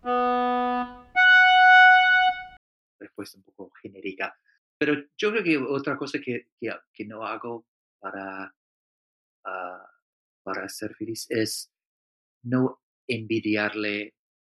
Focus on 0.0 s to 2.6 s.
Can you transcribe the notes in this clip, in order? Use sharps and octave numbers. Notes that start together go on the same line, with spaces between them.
B3
F#5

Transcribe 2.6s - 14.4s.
respuesta un poco genérica. Pero yo creo que otra cosa que, que, que no hago para, uh, para ser feliz es no envidiarle